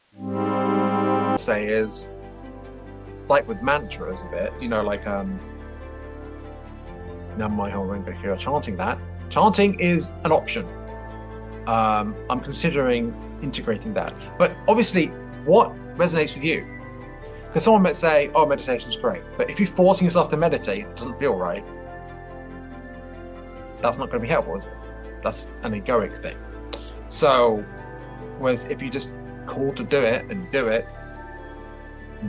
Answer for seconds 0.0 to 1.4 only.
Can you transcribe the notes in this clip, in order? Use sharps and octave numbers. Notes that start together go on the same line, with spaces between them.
G#2 G3 C4